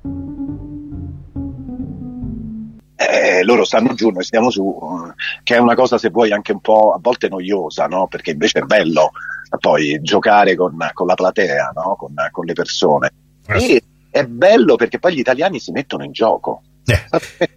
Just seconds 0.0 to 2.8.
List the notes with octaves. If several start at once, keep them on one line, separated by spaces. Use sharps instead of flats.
F1 F2 D3 C#4
C#4
D4
C#4
G#1 G2 D3 D4
F1 F2 C#3
E1 E2 C3 C#4
C4
B3
F#1 F#2 D3 C4
B3
G#1 G2 D3 A3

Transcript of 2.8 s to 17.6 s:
Eh, loro stanno giù, noi stiamo su, che è una cosa se vuoi anche un po' a volte noiosa, no? perché invece è bello poi giocare con, con la platea, no? con, con, le persone. Eh. E è bello perché poi gli italiani si mettono in gioco eh.